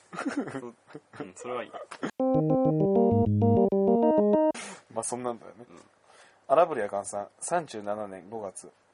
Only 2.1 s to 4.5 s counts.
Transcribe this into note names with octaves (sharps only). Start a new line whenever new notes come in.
C4
D#3
C4
D#3
G3
A#3
G#2
G#2
A#3
G3
G3
A#3
D#4
G#3
D#4